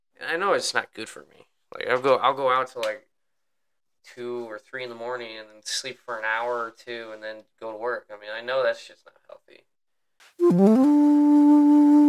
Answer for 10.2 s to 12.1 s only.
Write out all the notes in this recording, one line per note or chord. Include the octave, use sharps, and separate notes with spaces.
F4
F3
G3
A3
C4
D4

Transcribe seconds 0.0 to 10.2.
I know it's not good for me like I'll go I'll go out to like two or three in the morning and then sleep for an hour or two and then go to work I mean I know that's just not healthy